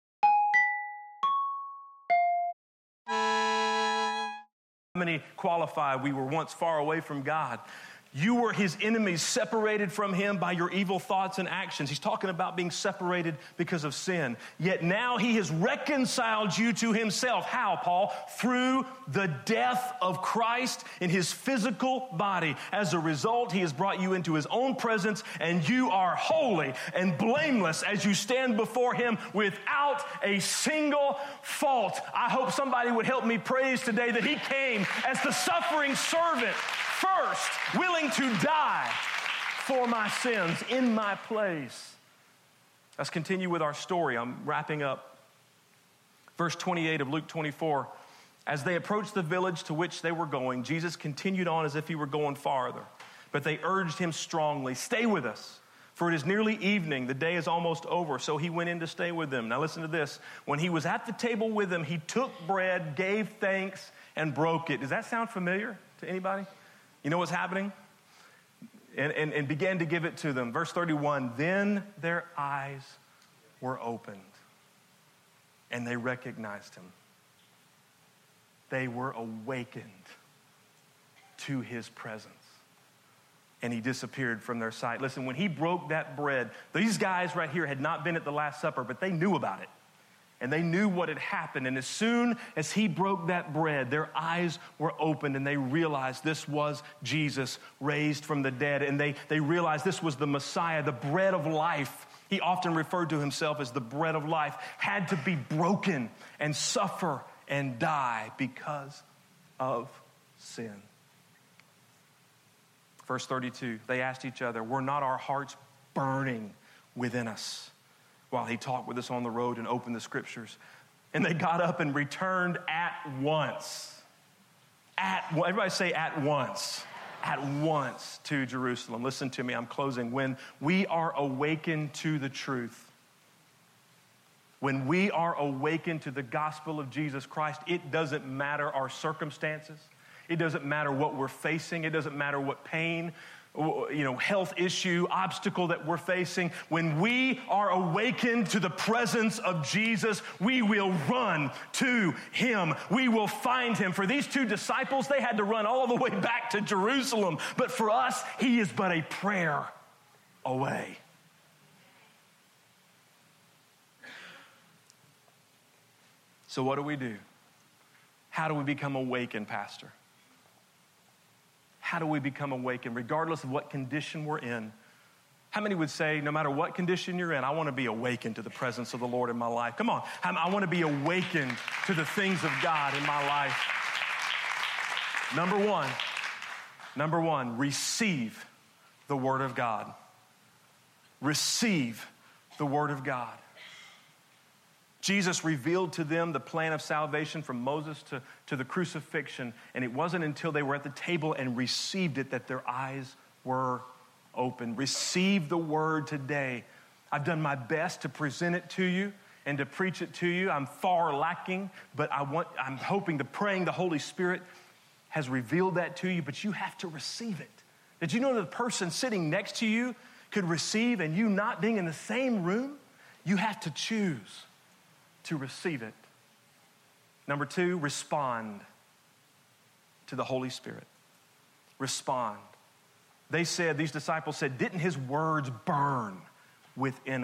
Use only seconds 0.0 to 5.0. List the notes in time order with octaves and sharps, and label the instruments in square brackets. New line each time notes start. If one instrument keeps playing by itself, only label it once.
[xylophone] G#5
B6
C#6
F5
[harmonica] A3 G#5 B5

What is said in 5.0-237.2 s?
many qualify we were once far away from God? You were his enemies, separated from him by your evil thoughts and actions. He's talking about being separated because of sin. Yet now he has reconciled you to himself. How, Paul? Through the death of Christ in his physical body. As a result, he has brought you into his own presence, and you are holy and blameless as you stand before him without a single fault. I hope somebody would help me praise today that he came as the suffering servant first, willing to die for my sins in my place. Let's continue with our story. I'm wrapping up. Verse 28 of Luke 24. As they approached the village to which they were going, Jesus continued on as if he were going farther. But they urged him strongly, Stay with us, for it is nearly evening. The day is almost over. So he went in to stay with them. Now listen to this. When he was at the table with them, he took bread, gave thanks, and broke it. Does that sound familiar to anybody? You know what's happening? And, and, and began to give it to them. Verse 31 Then their eyes were opened, and they recognized him. They were awakened to his presence and he disappeared from their sight. Listen, when he broke that bread, these guys right here had not been at the Last Supper, but they knew about it. And they knew what had happened. And as soon as he broke that bread, their eyes were opened and they realized this was Jesus raised from the dead. And they, they realized this was the Messiah, the bread of life. He often referred to himself as the bread of life, had to be broken and suffer and die because of sin. Verse 32 they asked each other, Were not our hearts burning within us while he talked with us on the road and opened the scriptures? And they got up and returned at once. At everybody say at once. At once to Jerusalem. Listen to me, I'm closing. When we are awakened to the truth, when we are awakened to the gospel of Jesus Christ, it doesn't matter our circumstances. It doesn't matter what we're facing. It doesn't matter what pain, you know, health issue, obstacle that we're facing. When we are awakened to the presence of Jesus, we will run to him. We will find him. For these two disciples, they had to run all the way back to Jerusalem. But for us, he is but a prayer away. So, what do we do? How do we become awakened, Pastor? How do we become awakened, regardless of what condition we're in? How many would say, no matter what condition you're in, I want to be awakened to the presence of the Lord in my life? Come on. I want to be awakened to the things of God in my life. Number one, number one, receive the Word of God. Receive the Word of God. Jesus revealed to them the plan of salvation from Moses to, to the crucifixion, and it wasn't until they were at the table and received it that their eyes were open. Receive the word today. I've done my best to present it to you and to preach it to you. I'm far lacking, but I want, I'm hoping the praying the Holy Spirit has revealed that to you, but you have to receive it. Did you know that the person sitting next to you could receive and you not being in the same room? You have to choose to receive it. Number two, respond to the Holy Spirit. Respond. They said, these disciples said, didn't his words burn within